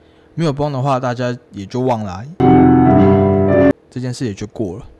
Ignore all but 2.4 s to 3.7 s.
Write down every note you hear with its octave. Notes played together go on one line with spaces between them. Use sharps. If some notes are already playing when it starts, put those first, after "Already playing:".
Already playing: F2 C3 D#3 F#3 F#5
G2 D3 G3 E5
C#3 F#3 D5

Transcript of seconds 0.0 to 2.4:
没有崩的话，大家也就忘了